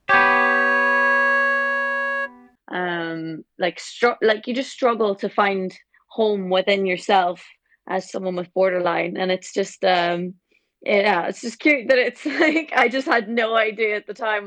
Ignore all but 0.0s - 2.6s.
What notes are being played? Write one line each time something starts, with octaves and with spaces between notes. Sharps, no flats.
B3 G4 C#5